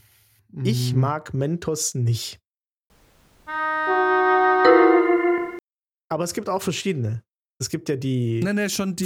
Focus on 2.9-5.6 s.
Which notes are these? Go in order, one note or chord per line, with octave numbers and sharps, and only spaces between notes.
D#4
F#4
E4 F4 A#4 B4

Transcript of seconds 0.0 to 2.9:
Ich Mm. mag Mentos nicht.